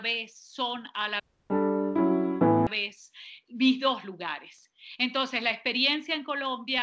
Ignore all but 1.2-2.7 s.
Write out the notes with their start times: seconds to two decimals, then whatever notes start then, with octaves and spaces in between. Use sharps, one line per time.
1.50 G3 D4 A4
1.95 F#3 C#4 E4
2.41 A2 E3 B3 E4